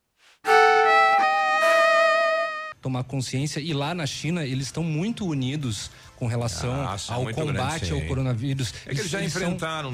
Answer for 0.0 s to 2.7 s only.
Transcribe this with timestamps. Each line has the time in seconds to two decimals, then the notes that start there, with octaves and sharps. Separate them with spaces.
0.46 A4 F#5 G5
0.86 E5
1.20 D#5
1.60 E5